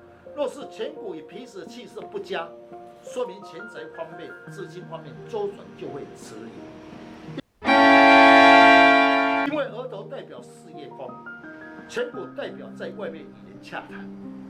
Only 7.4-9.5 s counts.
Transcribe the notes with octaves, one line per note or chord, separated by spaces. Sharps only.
C#4 E4 A4 F5 G5 A5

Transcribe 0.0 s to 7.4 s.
若是颧骨与皮质气色不佳，说明钱财方面、资金方面周转就会迟疑。